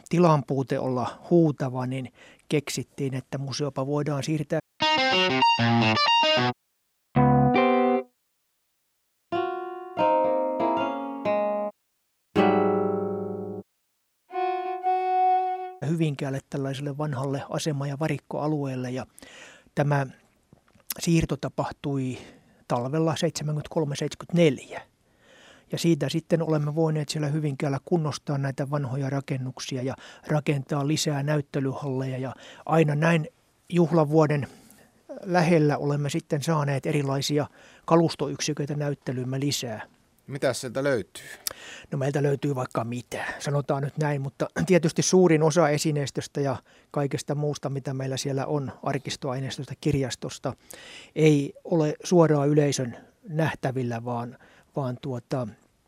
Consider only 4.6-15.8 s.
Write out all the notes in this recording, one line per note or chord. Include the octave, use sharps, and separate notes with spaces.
D#4
C4
F#3
C3
A#5
A#2
A2
D5
A#5
D#4
B2
C#2 B3
G4 C5
F4 F#4
C4 D#4 F5
A#3
A#3 E4 G#4
C#4 F5
G#3
G#2 F#3 G3 E5
F4 F#4
F#4 F#5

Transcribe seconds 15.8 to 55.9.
Hyvinkäälle tällaiselle vanhalle asema- ja varikkoalueelle. Ja tämä siirto tapahtui talvella 73-74. Ja siitä sitten olemme voineet siellä Hyvinkäällä kunnostaa näitä vanhoja rakennuksia ja rakentaa lisää näyttelyhalleja. Ja aina näin juhlavuoden lähellä olemme sitten saaneet erilaisia kalustoyksiköitä näyttelyymme lisää. Mitä sieltä löytyy? No meiltä löytyy vaikka mitä, sanotaan nyt näin, mutta tietysti suurin osa esineistöstä ja kaikesta muusta, mitä meillä siellä on, arkistoaineistosta, kirjastosta, ei ole suoraan yleisön nähtävillä, vaan, vaan tuota,